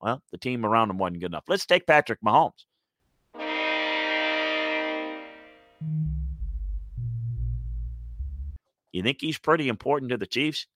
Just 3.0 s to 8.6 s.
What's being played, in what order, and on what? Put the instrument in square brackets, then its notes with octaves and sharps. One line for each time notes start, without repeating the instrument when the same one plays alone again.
[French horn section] G3 A#3 C4 D#4
[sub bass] D#3
C2
G1
A#2
A1
C#2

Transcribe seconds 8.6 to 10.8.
You think he's pretty important to the Chiefs?